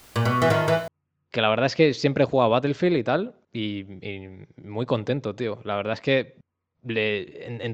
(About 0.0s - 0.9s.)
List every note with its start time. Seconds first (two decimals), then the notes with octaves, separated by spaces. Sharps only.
0.16 A#2
0.25 B2
0.42 E3
0.50 D#3 F3
0.68 E3